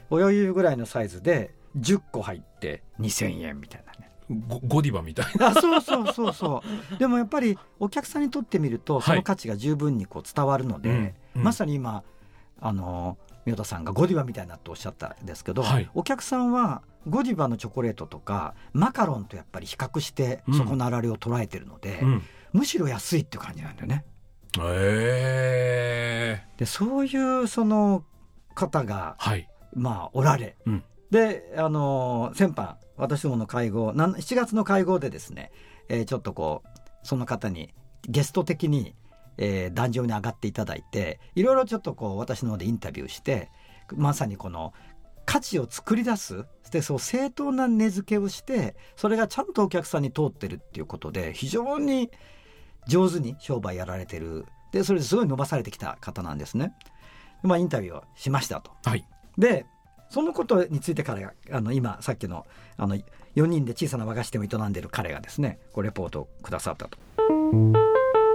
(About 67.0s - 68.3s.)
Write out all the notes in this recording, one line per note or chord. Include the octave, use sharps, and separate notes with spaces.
A4
D#4
A2
A4
C5
A4